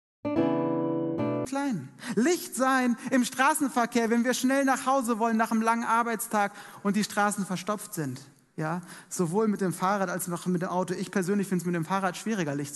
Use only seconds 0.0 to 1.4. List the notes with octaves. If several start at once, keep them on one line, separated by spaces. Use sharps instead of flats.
D4
C#3 E3 B3 D4 E4
B2 A3 D4